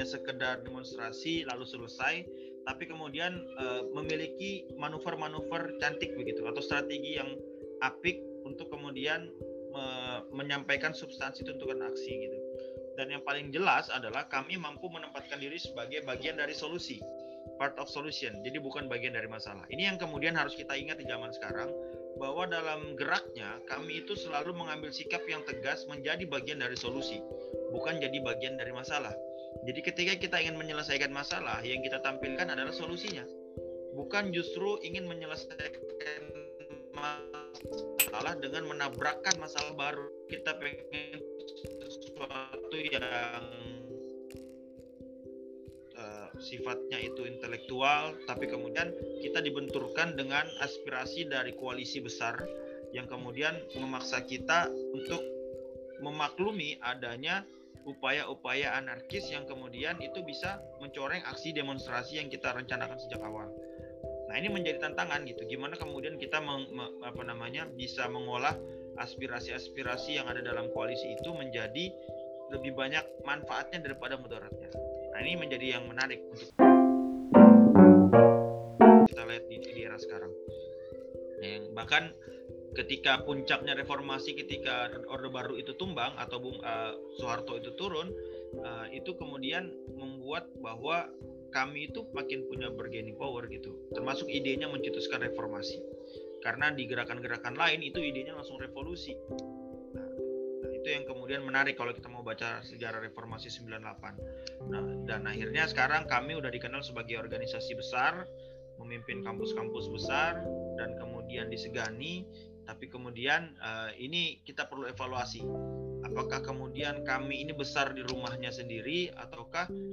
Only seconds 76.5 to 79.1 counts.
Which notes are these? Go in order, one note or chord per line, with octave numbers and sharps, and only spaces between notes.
C4 E4 F4 G4 G5
A2 G3 B3 C5 D5 A#5
G2 F#3
A#2 A#3 C#5 D5 G#5
A3 A#3 F#4 A4 A#4 F#5